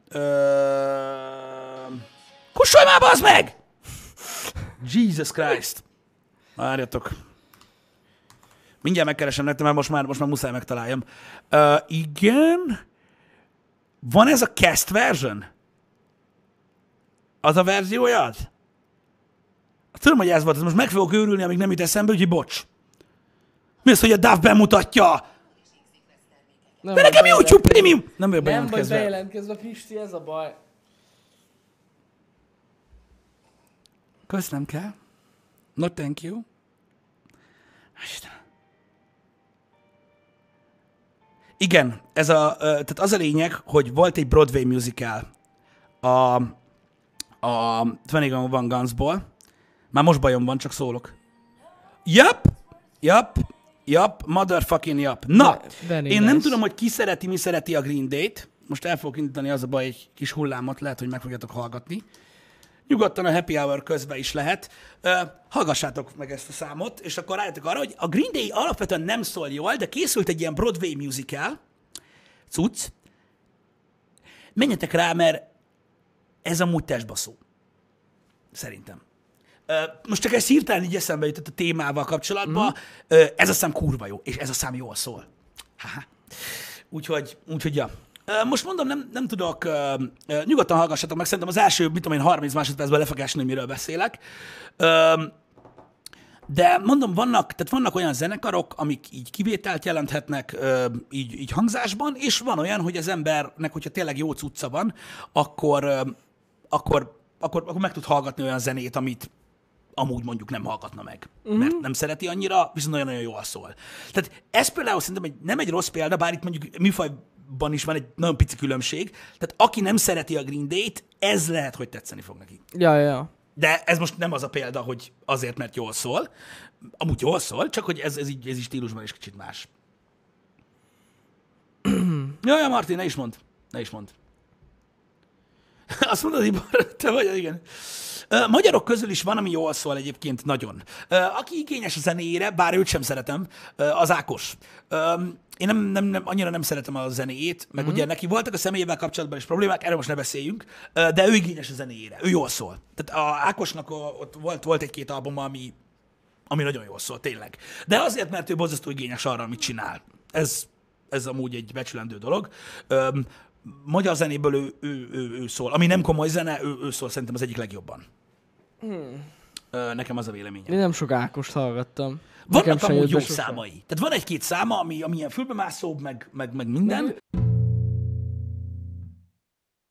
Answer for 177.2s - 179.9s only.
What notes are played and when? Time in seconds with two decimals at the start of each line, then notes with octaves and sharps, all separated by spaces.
177.34 F2 A#2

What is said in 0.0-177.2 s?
Ö... Kussolj már, bazd meg! Jesus Christ. Várjatok. Mindjárt megkeresem nektek, mert most már, most már muszáj megtaláljam. Ö, igen. Van ez a cast version? Az a verziója? Tudom, hogy ez volt, ez most meg fogok őrülni, amíg nem jut eszembe, úgyhogy bocs. Mi az, hogy a DAF bemutatja? Nem De nekem YouTube bejelentkezve. Premium! Nem vagyok Nem vagy bejelentkezve. bejelentkezve, Pisti, ez a baj. Köszönöm kell. No, thank you. Istenem. Igen, ez a, tehát az a lényeg, hogy volt egy Broadway musical a, a 21 One Gunsból. Már most bajom van, csak szólok. Yep, yep, yep, motherfucking yep. Na, Very én nem tudom, hogy ki szereti, mi szereti a Green Day-t. Most el fogok indítani az a baj egy kis hullámot, lehet, hogy meg fogjátok hallgatni. Nyugodtan a happy hour közben is lehet. Ö, hallgassátok meg ezt a számot, és akkor rájöttek arra, hogy a Green Day alapvetően nem szól jól, de készült egy ilyen Broadway musical, cucc. Menjetek rá, mert ez amúgy testbaszó. Szerintem. Most csak ez hirtelen így eszembe jutott a témával kapcsolatban. Mm. Ez a szám kurva jó, és ez a szám jól szól. Haha. Úgyhogy, úgyhogy ja. Most mondom, nem, nem tudok, ö, ö, nyugodtan hallgassatok meg, szerintem az első, mit tudom én, 30 másodpercben le fog esni, miről beszélek. De mondom, vannak, tehát vannak olyan zenekarok, amik így kivételt jelenthetnek így, így hangzásban, és van olyan, hogy az embernek, hogyha tényleg jó cucca van, akkor, akkor, akkor, akkor meg tud hallgatni olyan zenét, amit, amúgy mondjuk nem hallgatna meg, uh-huh. mert nem szereti annyira, viszont nagyon-nagyon jól szól. Tehát ez például szerintem egy, nem egy rossz példa, bár itt mondjuk műfajban is van egy nagyon pici különbség. Tehát aki nem szereti a Green Day-t, ez lehet, hogy tetszeni fog neki. Ja, ja. De ez most nem az a példa, hogy azért, mert jól szól. Amúgy jól szól, csak hogy ez, ez, így, ez is stílusban is kicsit más. Jaj, ja, Martin, ne is mond. Ne is mond. Azt mondod, hogy te vagy, igen. Magyarok közül is van, ami jól szól egyébként nagyon. Aki igényes a zenéjére, bár őt sem szeretem, az Ákos. Én nem, nem, nem, annyira nem szeretem a zenéjét, meg mm-hmm. ugye neki voltak a személyével kapcsolatban is problémák, erről most ne beszéljünk, de ő igényes a zenéjére, ő jól szól. Tehát a Ákosnak a, ott volt, volt egy-két album, ami, ami nagyon jól szól, tényleg. De azért, mert ő borzasztó igényes arra, amit csinál. Ez, ez amúgy egy becsülendő dolog magyar zenéből ő, ő, ő, ő szól. Ami nem komoly zene, ő, ő szól szerintem az egyik legjobban. Hmm. Nekem az a véleményem. Én nem sok Ákost hallgattam. Vannak amúgy jó számai. Tehát van egy-két száma, ami, ami ilyen fülbemászóbb, meg, meg, meg minden.